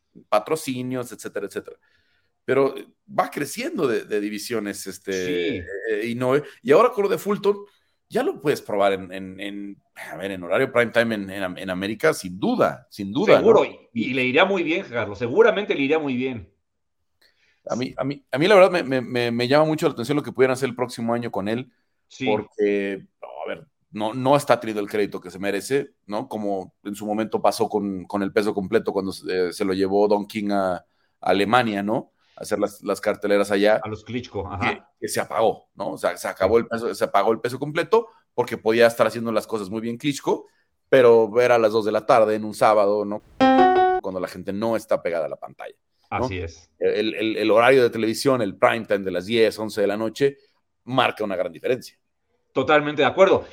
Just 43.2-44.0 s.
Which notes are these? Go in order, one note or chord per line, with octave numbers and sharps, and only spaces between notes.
C4
F#4
F#4